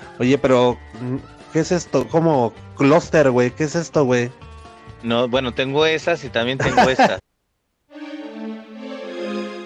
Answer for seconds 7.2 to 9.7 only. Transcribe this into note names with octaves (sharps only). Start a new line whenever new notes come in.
D4 D#4 C#5 G5
A3
C4 A4 C#5 D5
G#3 F4 C5 D#6 G#6